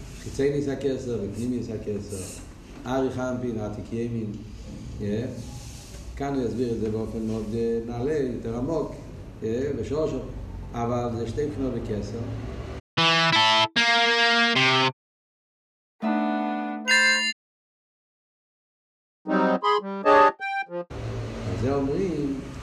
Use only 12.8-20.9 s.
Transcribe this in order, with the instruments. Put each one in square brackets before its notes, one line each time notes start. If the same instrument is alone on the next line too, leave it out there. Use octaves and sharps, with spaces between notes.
[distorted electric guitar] E3
E4 A4
A#3
C3
[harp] A3 D#4 E5 [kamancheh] B3 D4
[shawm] C5 [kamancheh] B5 [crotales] A6 C7 F7
[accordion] F#3 G3 C4 D#4
G#4 B5 C6
G3
D4 G4 G#4 C#5 D#5 A5
G5
F3